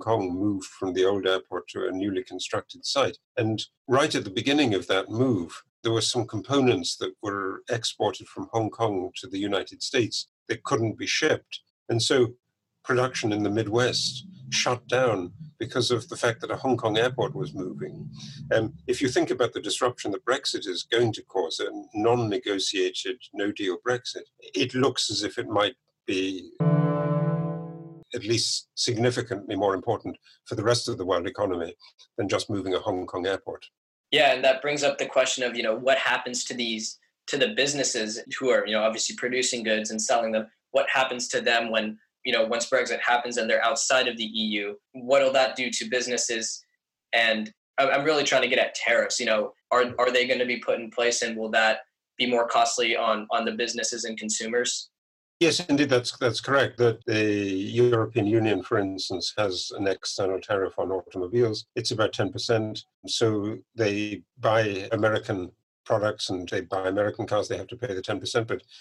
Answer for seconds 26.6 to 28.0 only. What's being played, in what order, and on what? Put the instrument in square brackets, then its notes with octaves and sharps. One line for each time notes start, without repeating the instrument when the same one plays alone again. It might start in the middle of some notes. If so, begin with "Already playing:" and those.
Already playing: [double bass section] D3 E3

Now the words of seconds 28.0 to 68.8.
at least significantly more important for the rest of the world economy than just moving a Hong Kong airport. Yeah, and that brings up the question of, you know, what happens to these to the businesses who are, you know, obviously producing goods and selling them? What happens to them when, you know, once Brexit happens and they're outside of the EU? What'll that do to businesses? And I'm really trying to get at tariffs. You know, are are they going to be put in place, and will that be more costly on on the businesses and consumers? Yes, indeed, that's that's correct. That the European Union, for instance, has an external tariff on automobiles. It's about ten percent. So they buy American products and they buy American cars. They have to pay the ten percent, but